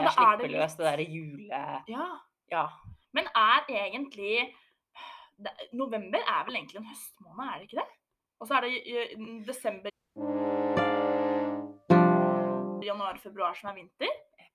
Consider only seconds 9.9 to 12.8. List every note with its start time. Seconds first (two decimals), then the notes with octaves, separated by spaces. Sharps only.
10.17 G#2 D4
10.77 D5 F5
11.90 C3 F3 G3 D4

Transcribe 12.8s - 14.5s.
januar, februar som er vinter. Jeg